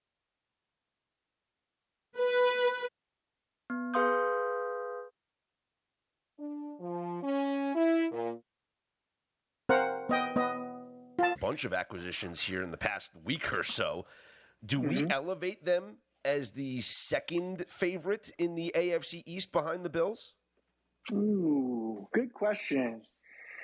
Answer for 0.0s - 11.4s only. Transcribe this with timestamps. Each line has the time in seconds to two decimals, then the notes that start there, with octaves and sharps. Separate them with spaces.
2.18 B4
3.70 B3
3.94 G#4 B4 F5 C6 D#6 G6
6.38 D4
6.80 F3
7.22 C#4
7.75 E4
8.12 A#2
9.69 C4 A#4 C5 F5 F#5
10.09 B3 D#5 G5
10.36 B3 D#5
11.19 F4 A5